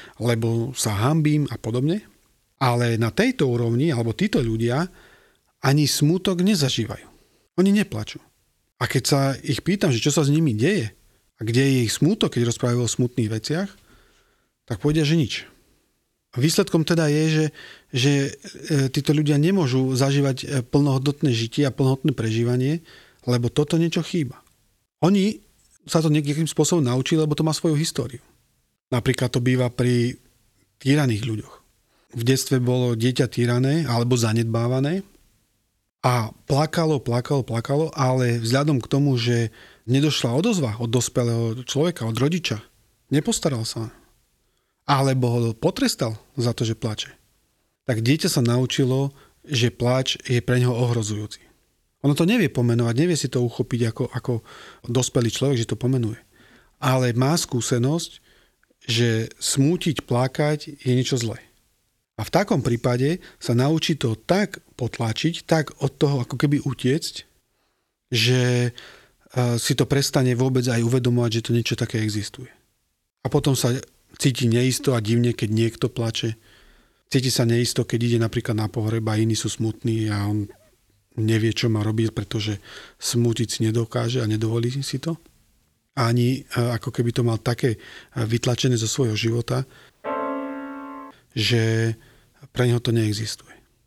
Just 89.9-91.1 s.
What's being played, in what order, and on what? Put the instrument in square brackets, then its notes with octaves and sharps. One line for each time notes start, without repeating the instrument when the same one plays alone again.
[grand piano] C4 C#4 A4 C5 D5 E5